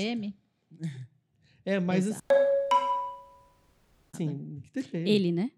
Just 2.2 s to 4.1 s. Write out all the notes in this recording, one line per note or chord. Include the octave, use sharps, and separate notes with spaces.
C#5
B5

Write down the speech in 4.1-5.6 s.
assim, que TPM? Ele, né?